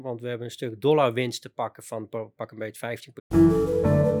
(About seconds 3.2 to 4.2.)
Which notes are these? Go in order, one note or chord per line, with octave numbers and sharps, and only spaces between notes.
F#1 F#2 E3 E4
A4
B4
F#2 D3 A3 D5
B4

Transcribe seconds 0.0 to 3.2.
Want we hebben een stuk dollarwinst te pakken van pak een beetje